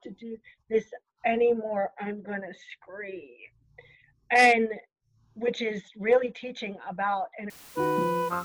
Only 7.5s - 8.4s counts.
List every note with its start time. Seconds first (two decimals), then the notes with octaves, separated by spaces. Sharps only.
7.77 D#3 F#4 B4
7.98 F3
8.30 F3 D#6 E6